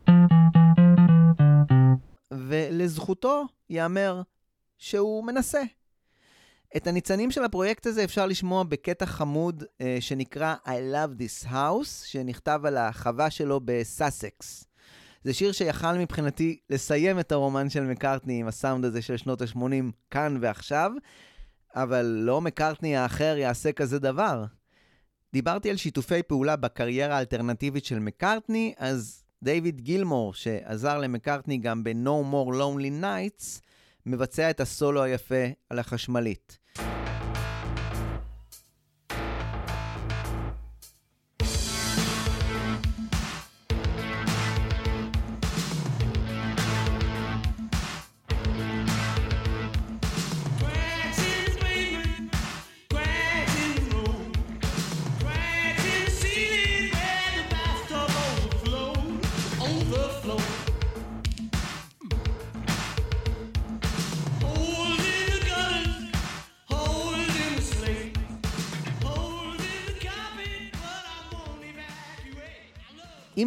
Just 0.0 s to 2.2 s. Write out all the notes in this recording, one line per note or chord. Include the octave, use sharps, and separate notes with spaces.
F3
E3
E3
F3
F3
E3
D3
C3